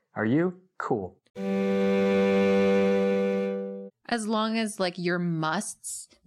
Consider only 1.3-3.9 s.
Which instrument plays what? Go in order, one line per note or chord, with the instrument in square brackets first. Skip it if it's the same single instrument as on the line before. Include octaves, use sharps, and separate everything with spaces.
[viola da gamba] G3 B4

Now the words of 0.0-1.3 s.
Are you? Cool.